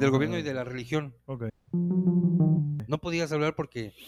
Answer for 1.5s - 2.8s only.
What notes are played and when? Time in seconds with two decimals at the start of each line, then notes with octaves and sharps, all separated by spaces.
1.74 F3
1.91 F#3
2.07 F3
2.23 E3
2.40 D#3
2.56 D3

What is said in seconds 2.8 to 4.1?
No podías hablar porque,